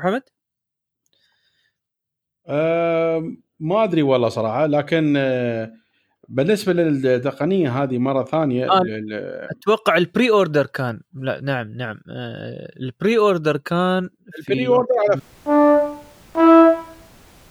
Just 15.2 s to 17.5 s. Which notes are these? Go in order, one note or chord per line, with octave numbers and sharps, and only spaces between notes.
D4
E4